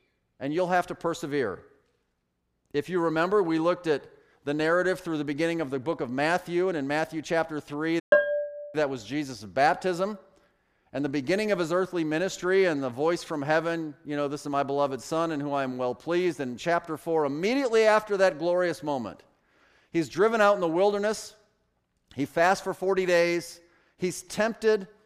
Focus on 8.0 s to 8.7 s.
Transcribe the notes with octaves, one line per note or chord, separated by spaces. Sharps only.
D5